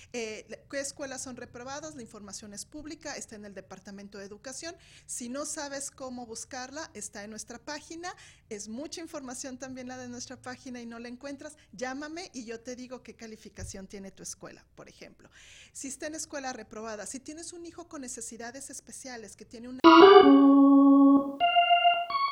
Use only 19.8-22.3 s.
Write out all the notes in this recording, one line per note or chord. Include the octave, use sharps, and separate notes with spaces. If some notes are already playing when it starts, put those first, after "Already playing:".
E4 B5 C#6 D#6 F6
G4 G#4 F#5 D6
C#4
F5
C#6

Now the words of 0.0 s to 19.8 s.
Eh, ¿Qué escuelas son reprobadas? La información es pública, está en el Departamento de Educación. Si no sabes cómo buscarla, está en nuestra página. Es mucha información también la de nuestra página y no la encuentras, llámame y yo te digo qué calificación tiene tu escuela, por ejemplo. Si está en escuela reprobada, si tienes un hijo con necesidades especiales, que tiene un